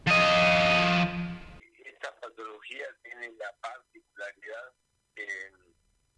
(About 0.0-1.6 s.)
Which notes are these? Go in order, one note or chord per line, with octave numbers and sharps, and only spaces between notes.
F3 D#5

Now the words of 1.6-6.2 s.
esta patología tiene la particularidad eh,